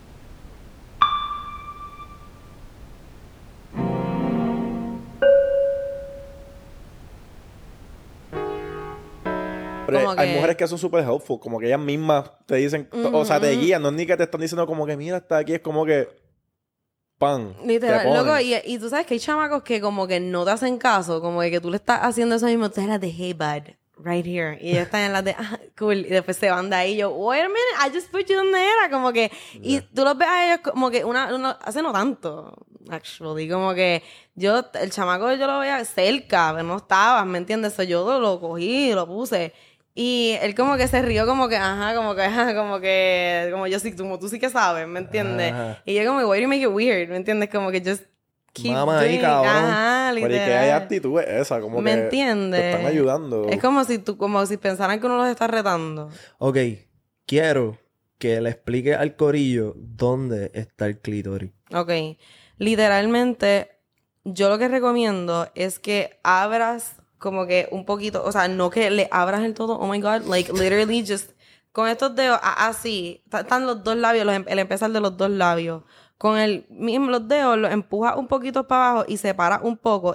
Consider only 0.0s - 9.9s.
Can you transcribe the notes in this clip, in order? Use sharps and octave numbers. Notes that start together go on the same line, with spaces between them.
D6
C3 E3 F#3 A#3
C5 C#5
D#3 F#4 G#4
F#3 D#4 A4 E5 B5 G6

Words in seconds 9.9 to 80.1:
Pero como hay que... mujeres que son súper helpful, como que ellas mismas te dicen, o sea, te guían, no es ni que te están diciendo como que mira, está aquí, es como que pan. te Literal, loco, y, y tú sabes que hay chamacos que como que no te hacen caso, como que, que tú le estás haciendo eso mismo, tú eres de hey bud, right here. Y ellos están en las de, ah, cool. Y después se van de ahí. Y yo, wait a minute, I just put you donde era. Como que, y tú los ves a ellos como que una, una, hace no tanto, actually. Como que yo, el chamaco yo lo veía cerca, pero no estaba, ¿me entiendes? So, yo lo, lo cogí, lo puse. Y él como que se rió como que, ajá, como que, ajá, como que, como yo sí, como tú sí que sabes, ¿me entiendes? Ajá. Y yo como, why do you make it weird? ¿Me entiendes? Como que just keep Mama ahí, cabrón. Ajá, Pero y que hay literal. actitud esa, como ¿Me que entiendes? te están ayudando. Es como si tú, como si pensaran que uno los está retando. Ok, quiero que le explique al corillo dónde está el clítoris. Ok. Literalmente, yo lo que recomiendo es que abras como que un poquito, o sea, no que le abras el todo, oh my god, like literally just con estos dedos así, están los dos labios, los em- el empezar de los dos labios. Con el mismo los dedos los empujas un poquito para abajo y separas un poco